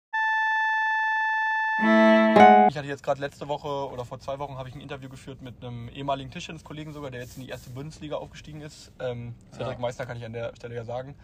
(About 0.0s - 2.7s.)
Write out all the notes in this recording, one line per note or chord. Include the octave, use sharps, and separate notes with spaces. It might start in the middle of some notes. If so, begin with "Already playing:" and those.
A5
A3 E4
G#3 F#5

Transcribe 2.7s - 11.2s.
Ich hatte jetzt gerade letzte Woche oder vor zwei Wochen habe ich ein Interview geführt mit einem ehemaligen Tischtenniskollegen sogar, der jetzt in die erste Bundesliga aufgestiegen ist. Ähm, Cedric Ja. Meister kann ich an der Stelle ja sagen.